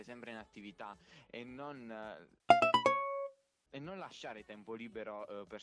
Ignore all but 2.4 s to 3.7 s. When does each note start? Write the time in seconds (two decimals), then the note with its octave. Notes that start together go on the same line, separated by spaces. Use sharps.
2.50 F5
2.62 E5
2.74 B5
2.86 C#5